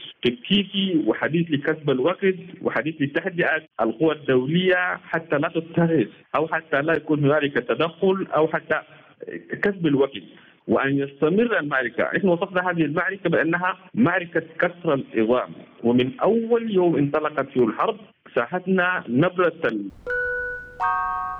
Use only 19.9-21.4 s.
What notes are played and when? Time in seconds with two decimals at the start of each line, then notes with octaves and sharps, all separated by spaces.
20.07 B4 F#6
20.80 F#5 A#5 C#6 D#6 G6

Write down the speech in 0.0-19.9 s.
تكتيكي وحديث لكسب الوقت وحديث لتهدئة القوى الدولية حتى لا تضطرس أو حتى لا يكون هنالك تدخل أو حتى كسب الوقت وأن يستمر المعركة، إحنا وصفنا هذه المعركة بأنها معركة كسر العظام ومن أول يوم انطلقت فيه الحرب شاهدنا نبرة